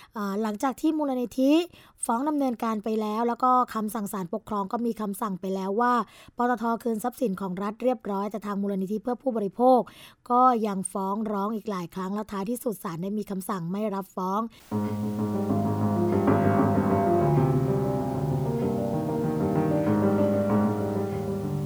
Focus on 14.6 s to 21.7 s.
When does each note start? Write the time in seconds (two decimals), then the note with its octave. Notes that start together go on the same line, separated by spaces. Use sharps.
14.71 G#2
14.87 G#2
15.03 G#2
15.18 G#2
15.34 G3
15.50 G#1
15.65 G#2
15.81 G#2
15.96 F3
16.12 G2
16.27 G#1
16.44 G2
16.59 G#1
16.75 G2
16.90 G2
17.06 F3
17.21 D2
17.37 C3
17.52 C3
17.68 G3
17.84 D4
17.99 C3
18.15 D2
18.30 C3
18.46 A#3
18.62 G2
18.78 D4
18.93 D#3
19.09 A#3
19.24 D#3
19.40 G2
19.55 D#3
19.71 D4
19.86 G#2
20.02 G3
20.18 D4
20.33 D4
20.49 G#2
20.65 G#2
20.80 G3
20.95 G3
21.12 D#2
21.28 G3
21.43 D3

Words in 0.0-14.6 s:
หลังจากที่มูลนิธิฟ้องดำเนินการไปแล้ว แล้วก็คำสั่งศาลปกครองก็มีคำสั่งไปแล้วว่าปตทคืนทรัพย์สินของรัฐเรียบร้อยแต่ทางมูลนิธิเพื่อผู้บริโภคก็ยังฟ้องร้องอีกหลายครั้งแล้วท้ายที่สุดศาลได้มีคำสั่งไม่รับฟ้อง